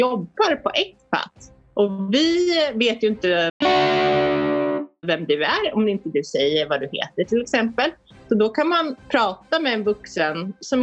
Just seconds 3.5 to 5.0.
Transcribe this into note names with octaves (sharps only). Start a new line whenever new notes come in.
D4 F#4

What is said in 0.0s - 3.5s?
jobbar på Ecpat. Och vi vet ju inte